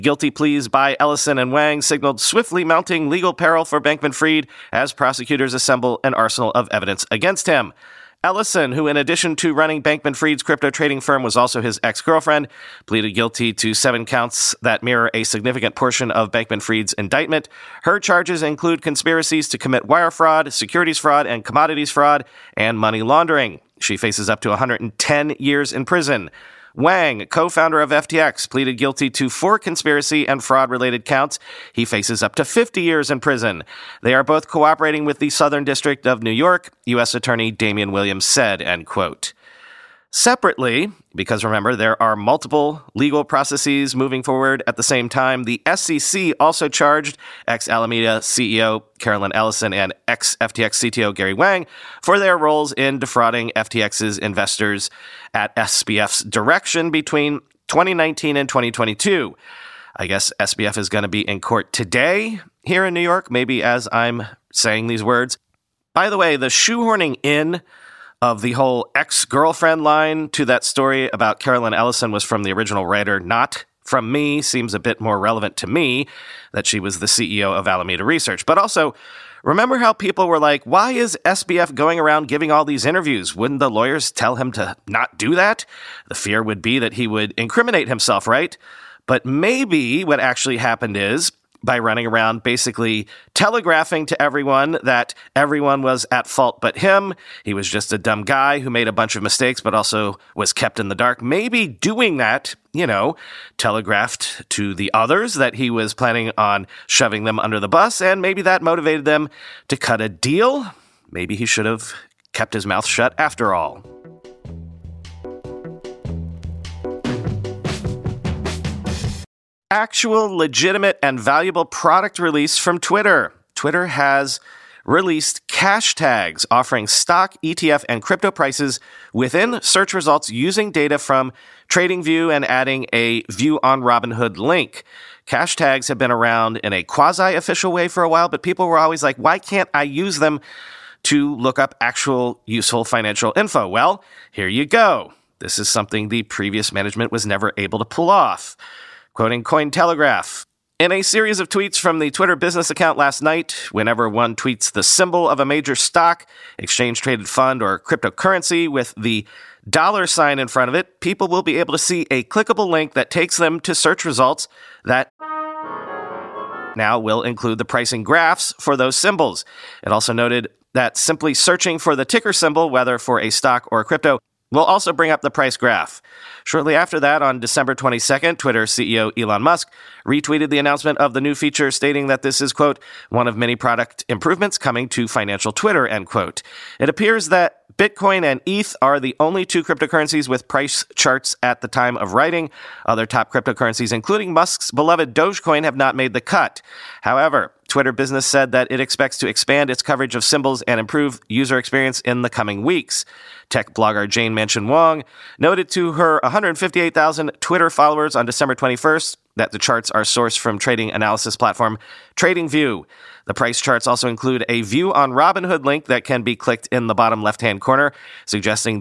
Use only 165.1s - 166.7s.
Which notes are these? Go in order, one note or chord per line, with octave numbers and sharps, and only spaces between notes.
D#4
E2 A2 C#3 F3 G#3 C#4
A2 C3 F#3 C#4 F#4 G#4
F2 D3 G3 A#3 C4 C#4
A2 G#3 D#4 E4 C6 C#6
C#2 G3 B3 A4 E6 F6